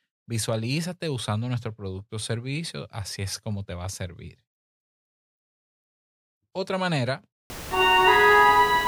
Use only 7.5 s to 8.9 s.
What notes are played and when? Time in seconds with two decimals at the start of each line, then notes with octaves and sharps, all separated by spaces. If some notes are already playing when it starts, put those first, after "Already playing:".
7.73 F#4 A#5
8.07 G#4 B5
8.42 B5